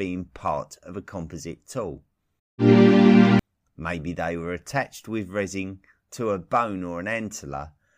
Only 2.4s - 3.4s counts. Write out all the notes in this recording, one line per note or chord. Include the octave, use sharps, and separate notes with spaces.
A#2 G3 A#3 D4 F4 G4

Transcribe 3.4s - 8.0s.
Maybe they were attached with resin to a bone or an antler,